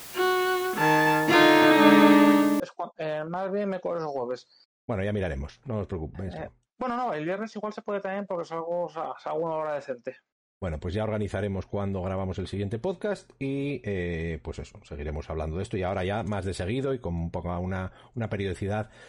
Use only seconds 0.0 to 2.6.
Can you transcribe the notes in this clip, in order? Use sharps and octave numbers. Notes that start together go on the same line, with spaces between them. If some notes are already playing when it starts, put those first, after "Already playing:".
F#4
D#3 A5
D3 D#4 F4
G#3 D4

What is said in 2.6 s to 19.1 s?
es cuando- eh, más bien me los jueves. Bueno, ya miraremos, no os preocupéis. Eh, Bueno, no, el viernes igual se puede también porque salgo, salgo una hora decente. Bueno, pues ya organizaremos cuando grabamos el siguiente podcast y eh, pues eso, seguiremos hablando de esto y ahora ya más de seguido y con un poco una, una periodicidad